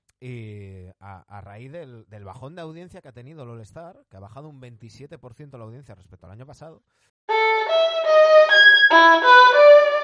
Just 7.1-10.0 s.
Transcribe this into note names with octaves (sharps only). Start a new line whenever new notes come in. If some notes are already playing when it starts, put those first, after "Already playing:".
A4
E5
D#5
G#6
E4
B4
D5